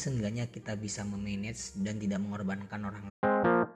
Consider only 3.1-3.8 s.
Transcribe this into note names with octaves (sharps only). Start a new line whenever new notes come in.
G#3 C4
F3 A#3